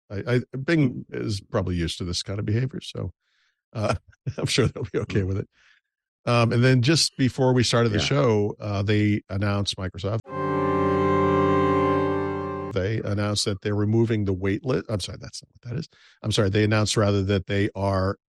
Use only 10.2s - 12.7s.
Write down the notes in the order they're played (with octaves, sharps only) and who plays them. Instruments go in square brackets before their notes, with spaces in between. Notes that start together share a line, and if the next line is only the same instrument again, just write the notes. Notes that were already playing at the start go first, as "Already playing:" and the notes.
[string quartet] F#2 D3 G3 C#4 C5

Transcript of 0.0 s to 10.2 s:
I, I Bing is probably used to this kind of behavior. So, uh, I'm sure they'll be okay with it. Um, and then just before we started the Yeah. show, uh, they announced Microsoft.